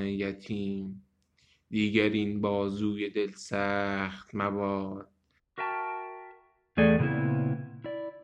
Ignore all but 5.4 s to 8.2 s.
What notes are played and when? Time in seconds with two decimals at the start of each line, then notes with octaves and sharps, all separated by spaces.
5.58 F#4 A#4 E5 G5 A5
6.77 E2 A3 G#4 A4 D5
6.99 A#2 C#3 B3 C4 E4
7.84 E4 D5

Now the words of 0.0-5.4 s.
یتیم. دیگر این بازوی دل سخت مباد